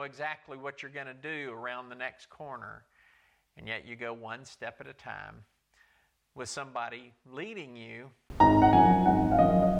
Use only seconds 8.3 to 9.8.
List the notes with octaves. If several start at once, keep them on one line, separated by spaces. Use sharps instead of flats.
G#1 A#5
F#5
F#2 F3 G#5
G#1 F#5
F5
F#2 F3 D#5
D#5